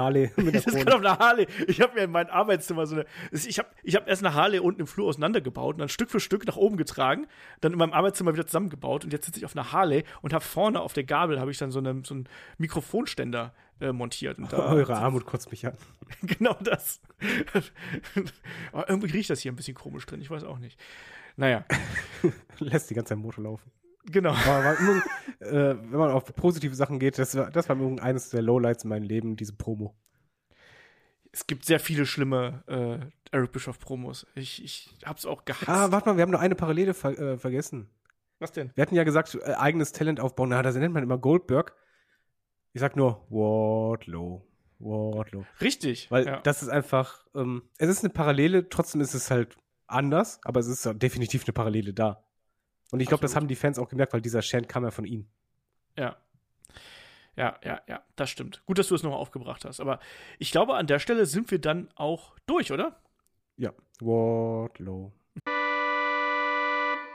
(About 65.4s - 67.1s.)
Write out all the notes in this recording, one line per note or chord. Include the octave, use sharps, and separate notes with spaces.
D4 B4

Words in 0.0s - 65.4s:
Harley mit Ich sitze gerade auf einer Harley. Ich habe mir in meinem Arbeitszimmer so eine. Ich habe ich hab erst eine Harley unten im Flur auseinandergebaut und dann Stück für Stück nach oben getragen, dann in meinem Arbeitszimmer wieder zusammengebaut und jetzt sitze ich auf einer Harley und habe vorne auf der Gabel habe ich dann so, eine, so einen Mikrofonständer äh, montiert. Und da, Eure Armut kotzt mich an. genau das. Aber irgendwie riecht das hier ein bisschen komisch drin, ich weiß auch nicht. Naja, Lässt die ganze Zeit Motor laufen. Genau. Aber immer, äh, wenn man auf positive Sachen geht, das war, das war immer eines der Lowlights in meinem Leben, diese Promo. Es gibt sehr viele schlimme äh, Eric Bischoff Promos. Ich, ich hab's auch gehasst. Ah, warte mal, wir haben noch eine Parallele ver äh, vergessen. Was denn? Wir hatten ja gesagt, äh, eigenes Talent aufbauen. Na, das nennt man immer Goldberg. Ich sag nur Wardlow. Wardlow. Richtig. Weil ja. das ist einfach, ähm, es ist eine Parallele, trotzdem ist es halt anders, aber es ist definitiv eine Parallele da. Und ich glaube, das haben die Fans auch gemerkt, weil dieser Chant kam ja von ihm. Ja. Ja, ja, ja, das stimmt. Gut, dass du es noch aufgebracht hast. Aber ich glaube, an der Stelle sind wir dann auch durch, oder? Ja, Wardlow.